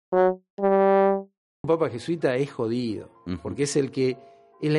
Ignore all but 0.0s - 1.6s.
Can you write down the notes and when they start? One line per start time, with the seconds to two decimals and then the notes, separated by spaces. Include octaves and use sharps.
0.13 F#3
0.60 G3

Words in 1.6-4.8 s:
papa jesuita es jodido, porque es el que es la